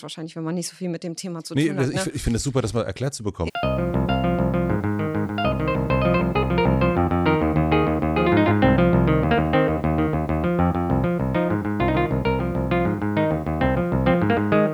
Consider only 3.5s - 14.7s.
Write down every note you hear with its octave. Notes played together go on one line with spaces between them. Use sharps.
F5
C2 D#5
F3
C2
C2 F5
F3
C2
F3
G#2
G#2
D#3
G#2
G#2
F5
C2 D#5
D#3
C5
C2
C2 C5
F3 D#5
C5
C2
C2 G#4
F3
A#4
C2
F3 C5
F2
F2
D#3 A#4
D#2
D#2
D#3 G#4
D#2
D#2
F3 G#4
F4
G#2 D#4
G#2 F4
C2 C4
F3
C2
D#3
D#2
A#3
D#2
D#3 C4
D#2
D#2
D#3
D#2
D#2
F3
F2
F2
C2
F3
C2
F3 D#4
G#2
G#2
C2 F4
D#4
D#3 F4
C2
C2 A#4
F3
C2
F3 F4
G#2
G#2
D#3 D#4
D#2
D#2
C2 C4
F3
C2
F3 C4
G#2
A#3
G#2
D#3 G#3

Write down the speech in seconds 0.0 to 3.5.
wahrscheinlich, wenn man nicht so viel mit dem Thema zu nee, tun hat. Ne? Ich, ich finde es super, das mal erklärt zu bekommen.